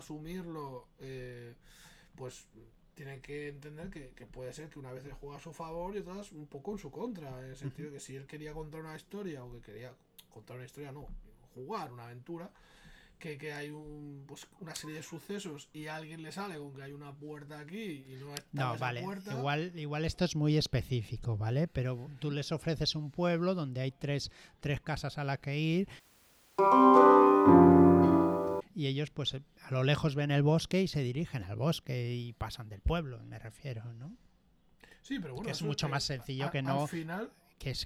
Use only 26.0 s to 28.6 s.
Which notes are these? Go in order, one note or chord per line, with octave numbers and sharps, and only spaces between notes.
G3
C4
D4 B4 D#5
F#2 C#3 F3
E4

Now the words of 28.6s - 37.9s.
y ellos, pues, a lo lejos ven el bosque y se dirigen al bosque y pasan del pueblo, me refiero, ¿no? Sí, pero bueno, que es mucho más sencillo a- que no- Al final, Que es